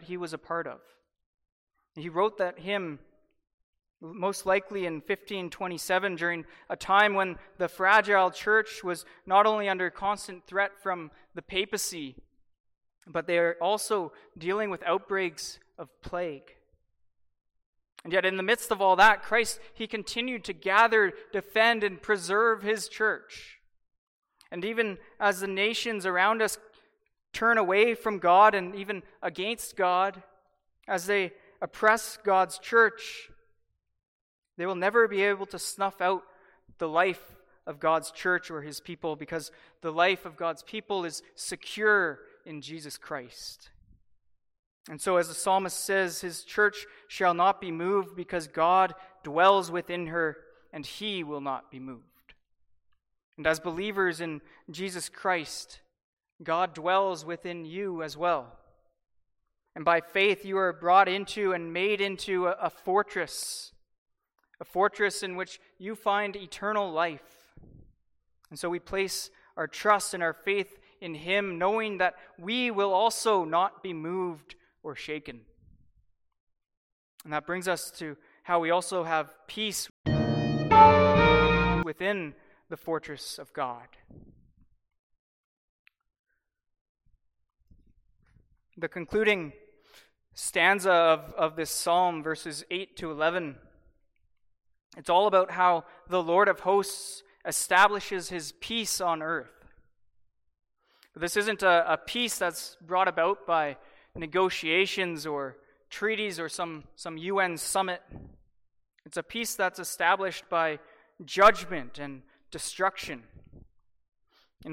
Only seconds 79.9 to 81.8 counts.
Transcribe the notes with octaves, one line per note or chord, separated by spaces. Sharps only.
D2 A#2 D#3 D#5
F#2 G#4 A4 C5 D5
A#1 D#3 F3 A#4 D#6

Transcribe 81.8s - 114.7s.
within the fortress of God. The concluding stanza of, of this psalm, verses 8 to 11, it's all about how the Lord of hosts establishes his peace on earth. But this isn't a, a peace that's brought about by negotiations or treaties or some, some UN summit. It's a peace that's established by judgment and destruction. In